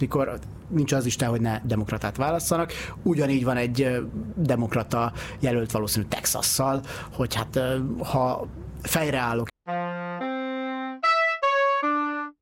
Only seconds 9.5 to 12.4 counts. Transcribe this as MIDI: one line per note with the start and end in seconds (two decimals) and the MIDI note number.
9.68 10.18 53
10.21 10.93 60
11.04 11.33 76
11.42 11.82 73
11.83 12.24 62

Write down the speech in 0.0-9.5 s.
mikor nincs az Isten, hogy ne demokratát válasszanak. Ugyanígy van egy demokrata jelölt valószínű Texasszal, hogy hát ha fejreállók